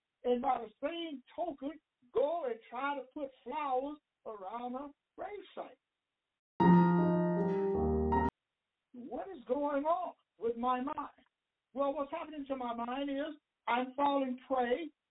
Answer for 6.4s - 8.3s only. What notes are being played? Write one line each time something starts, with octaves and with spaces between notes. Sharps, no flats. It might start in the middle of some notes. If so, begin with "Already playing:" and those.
F3 A#5
D#4
G3
D#2
C4 A#5